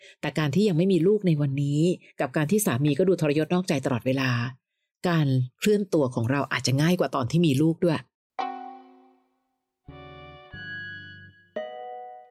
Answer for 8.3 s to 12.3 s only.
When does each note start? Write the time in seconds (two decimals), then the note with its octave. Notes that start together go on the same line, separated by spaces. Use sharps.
8.39 C4 F#4 G5
9.88 D#2 C#3 C#4 F#4 D5
10.53 G2 D3 F3 F#6 G#6
11.56 B4 D#5 F#5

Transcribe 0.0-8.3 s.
แต่การที่ยังไม่มีลูกในวันนี้กับการที่สามีก็ดูทรยศนอกใจตลอดเวลาการเคลื่อนตัวของเราอาจจะง่ายกว่าตอนที่มีลูกด้วย